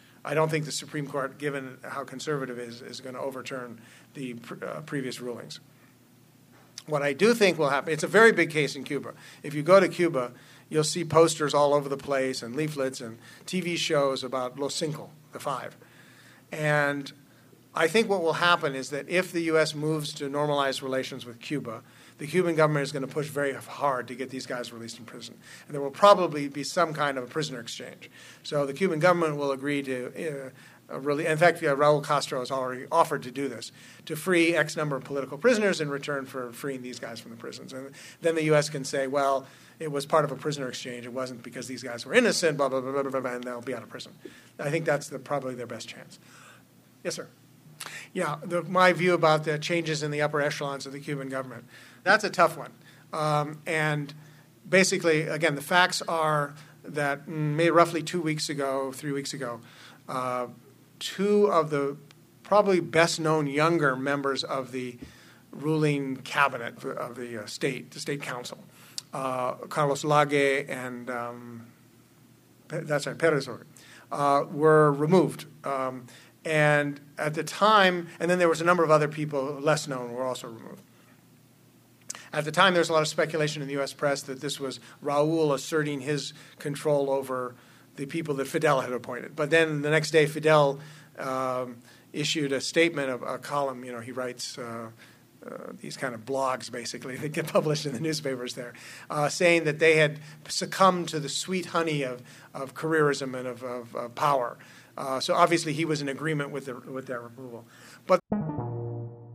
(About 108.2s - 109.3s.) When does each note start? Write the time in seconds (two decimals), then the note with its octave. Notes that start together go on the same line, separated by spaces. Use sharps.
108.32 G#3
108.40 D#3
108.49 D4
108.57 A#2